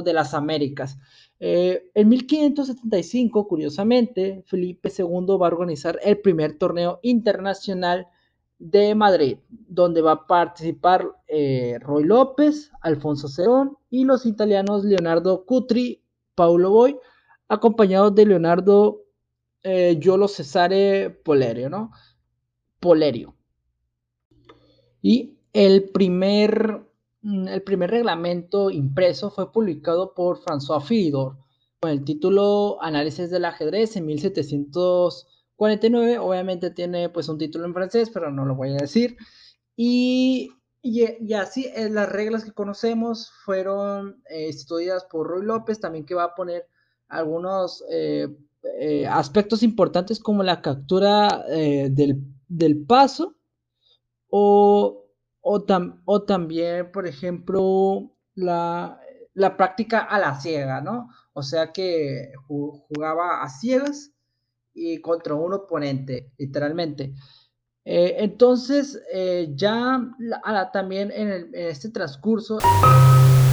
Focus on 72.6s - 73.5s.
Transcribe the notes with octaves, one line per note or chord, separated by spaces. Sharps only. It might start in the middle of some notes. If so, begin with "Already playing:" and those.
G2
C3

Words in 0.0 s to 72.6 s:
De las Américas. Eh, en 1575, curiosamente, Felipe II va a organizar el primer torneo internacional de Madrid, donde va a participar eh, Roy López, Alfonso Cerón y los italianos Leonardo Cutri, Paulo Boy, acompañados de Leonardo eh, Yolo Cesare Polerio, ¿no? Polerio. Y el primer Mm, el primer reglamento impreso fue publicado por François Fidor con el título Análisis del ajedrez en 1749. Obviamente tiene pues un título en francés, pero no lo voy a decir. Y, y, así eh, las reglas que conocemos fueron eh, estudiadas por Roy López, también que va a poner algunos eh, aspectos importantes como la captura del, del paso o o, también, por ejemplo, la, práctica a la ciega, ¿no? O sea que jugaba a ciegas y contra un oponente, literalmente. Eh, entonces, eh, ya también en, este transcurso